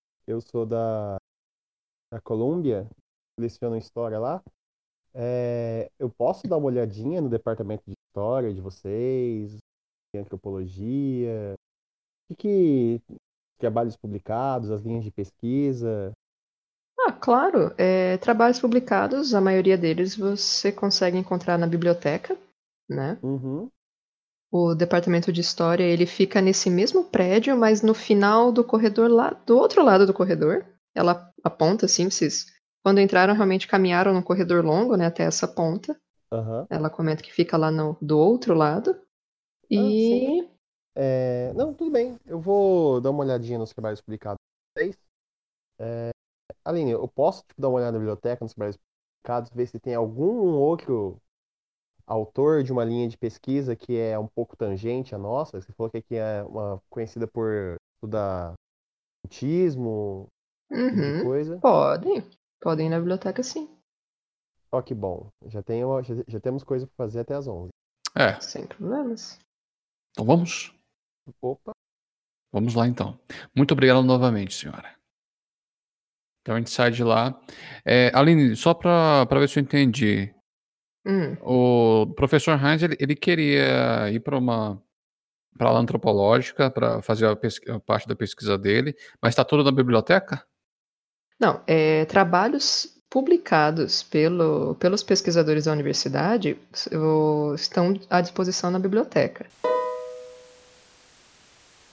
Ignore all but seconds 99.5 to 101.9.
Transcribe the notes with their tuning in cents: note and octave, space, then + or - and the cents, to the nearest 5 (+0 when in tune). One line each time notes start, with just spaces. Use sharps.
B4 +20 D#5 +0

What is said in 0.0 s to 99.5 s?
eu sou da, da Colômbia, leciono História lá. É, eu posso dar uma olhadinha no departamento de História de vocês, de Antropologia, o que, trabalhos publicados, as linhas de pesquisa. Ah, claro. é, trabalhos publicados, a maioria deles você consegue encontrar na biblioteca, né? Uhum. O departamento de história, ele fica nesse mesmo prédio, mas no final do corredor lá, do outro lado do corredor. Ela aponta assim, vocês quando entraram realmente caminharam num corredor longo, né, até essa ponta. Aham. Ela comenta que fica lá no, do outro lado. E É, não, tudo bem. Eu vou dar uma olhadinha nos trabalhos publicados de vocês. É, Aline, eu posso tipo, dar uma olhada na biblioteca, nos trabalhos publicados, ver se tem algum outro autor de uma linha de pesquisa que é um pouco tangente à nossa. Você falou que aqui é uma conhecida por estudar autismo, tipo uhum, coisa. podem. Podem ir na biblioteca sim, Ó, que bom. Já, tem uma- já, já temos coisa para fazer até às 11. É, sem problemas. então vamos? Opa. Vamos lá então. Muito obrigado novamente, senhora. Então a gente sai de lá. É, Aline, só para ver se eu entendi. Hum, O professor Heinz, ele, ele queria ir para uma para aula antropológica para fazer a, pesqui- a parte da pesquisa dele, mas está tudo na biblioteca? Não, é, trabalhos publicados pelo, pelos pesquisadores da universidade o- estão à disposição na biblioteca.